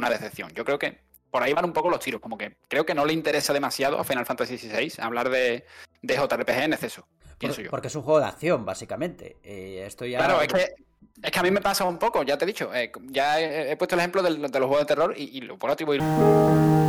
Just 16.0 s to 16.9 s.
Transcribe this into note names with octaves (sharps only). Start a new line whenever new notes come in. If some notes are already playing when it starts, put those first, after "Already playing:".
Already playing: D#3
A#3 D#4 G#4
D#3